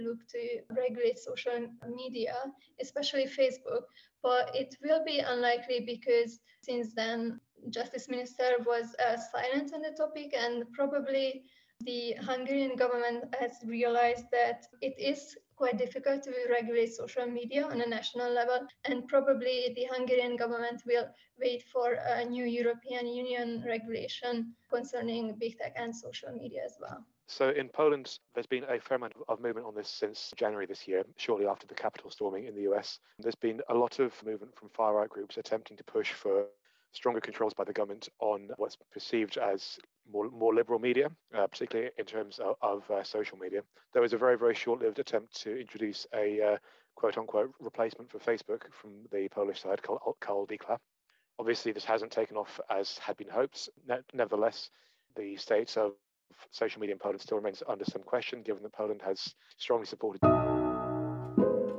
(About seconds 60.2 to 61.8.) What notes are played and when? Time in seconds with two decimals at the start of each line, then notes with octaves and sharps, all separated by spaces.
60.22 B1 D#5 E5 D#6
61.37 G#3 B4 C5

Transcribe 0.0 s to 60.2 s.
look to regulate social media, especially Facebook. But it will be unlikely because since then, Justice Minister was uh, silent on the topic and probably the Hungarian government has realized that it is quite difficult to regulate social media on a national level, and probably the Hungarian government will wait for a new European Union regulation concerning big tech and social media as well. So in Poland, there's been a fair amount of movement on this since January this year, shortly after the Capitol storming in the US. There's been a lot of movement from far right groups attempting to push for stronger controls by the government on what's perceived as more, more liberal media, uh, particularly in terms of, of uh, social media. There was a very, very short lived attempt to introduce a uh, quote unquote replacement for Facebook from the Polish side, Albicla. Obviously, this hasn't taken off as had been hoped. Ne- nevertheless, the state of social media in Poland still remains under some question, given that Poland has strongly supported